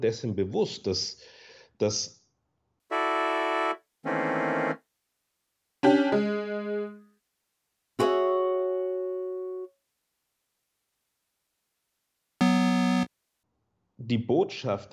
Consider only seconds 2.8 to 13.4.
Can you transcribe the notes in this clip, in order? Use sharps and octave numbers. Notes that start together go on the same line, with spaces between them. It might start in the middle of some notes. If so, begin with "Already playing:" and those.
E4 F#4 A4 D5 E5
D#3 E3 A3 A#3 C4 C#4
C#4 D4 G4
G#3
E4 F#4 G#4 B4 C#5 E5
F#3 B3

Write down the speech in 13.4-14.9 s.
die Botschaft